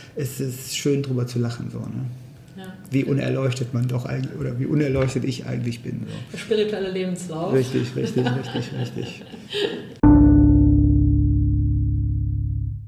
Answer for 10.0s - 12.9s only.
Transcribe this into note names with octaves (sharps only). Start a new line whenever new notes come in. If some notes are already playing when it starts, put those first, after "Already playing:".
G#1 C#2 D4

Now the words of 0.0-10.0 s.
Es ist schön drüber zu lachen so. Ne? Ja. Wie unerleuchtet man doch eigentlich oder wie unerleuchtet ich eigentlich bin. So. Der spirituelle Lebenslauf. Richtig, richtig, richtig, richtig.